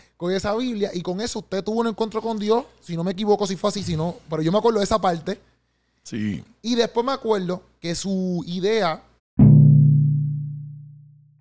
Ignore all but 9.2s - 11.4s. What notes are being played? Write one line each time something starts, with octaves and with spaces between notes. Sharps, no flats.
A#2 D3 G#3 B3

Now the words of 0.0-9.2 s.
Cogió esa Biblia y con eso usted tuvo un encuentro con Dios, si no me equivoco, si fue así, si no, pero yo me acuerdo de esa parte. Sí. Y después me acuerdo que su idea